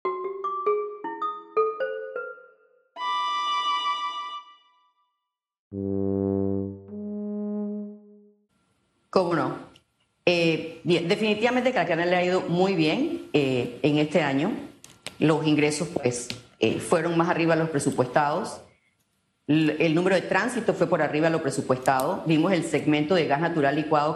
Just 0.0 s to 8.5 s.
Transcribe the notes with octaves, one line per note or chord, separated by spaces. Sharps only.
F#4
G4
D6
G#4
E4
D#6
A4
C5
B4
B5 D6
G2
G#3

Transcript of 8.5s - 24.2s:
¿Cómo no? Eh, bien, definitivamente canal le ha ido muy bien eh, en este año. Los ingresos, pues, eh, fueron más arriba de los presupuestados. El, número de tránsito fue por arriba de lo presupuestado. Vimos el segmento de gas natural licuado